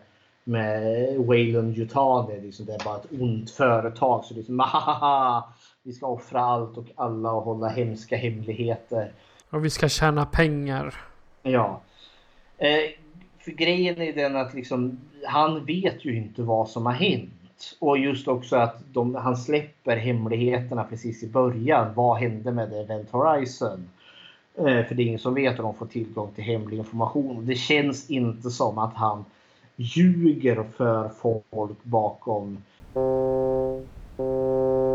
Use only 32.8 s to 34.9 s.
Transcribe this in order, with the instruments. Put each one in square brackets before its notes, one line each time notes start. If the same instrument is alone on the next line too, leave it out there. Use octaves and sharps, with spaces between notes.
[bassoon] C3
C3